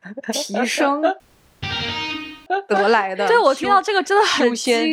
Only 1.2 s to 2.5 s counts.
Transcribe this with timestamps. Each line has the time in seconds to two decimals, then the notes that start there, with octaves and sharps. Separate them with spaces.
1.64 G4
1.72 A#4
1.80 A#3
1.88 D#4